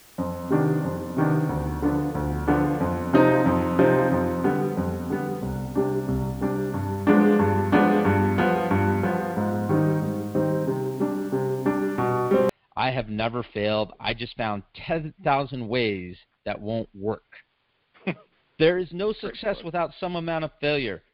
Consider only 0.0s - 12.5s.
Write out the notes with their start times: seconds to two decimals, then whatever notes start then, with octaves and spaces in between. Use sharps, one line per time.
0.18 F2
0.50 C3 D#3 B3 D4
0.84 F2
1.17 C3 D#3 B3 D4
1.49 D2
1.82 D3 F3 B3 D4
2.15 D2
2.47 D3 F3 B3 D4
2.80 F2
3.13 C3 F3 C4 D#4
3.46 F2
3.79 C3 F3 C4 D#4
4.12 F2
4.44 D3 G3 B3
4.77 F2
5.10 D3 G3 B3
5.42 C2
5.75 C3 G3 D4
6.08 C2
6.41 C3 G3 D4
6.74 G2
7.07 F3 G#3 B3 D4
7.39 G2
7.72 F3 G#3 B3 D4
8.05 G2
8.38 F3 B3
8.71 G2
9.03 F3 B3
9.37 G#2
9.69 D#3 G3 C4 D#4
10.02 G#2
10.35 D#3 G3 C4 D#4
10.67 C3
11.00 G3 D4
11.32 C3
11.65 G3 D4
11.98 B2
12.31 G3 C4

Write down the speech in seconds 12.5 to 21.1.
I have never failed. I just found 10,000 ways that won't work. There is no success without some amount of failure.